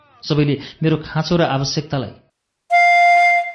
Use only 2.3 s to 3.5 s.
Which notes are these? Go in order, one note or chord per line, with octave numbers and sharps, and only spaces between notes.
F5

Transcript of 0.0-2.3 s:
सबैले मेरो खाँचो र आवश्यकतालाई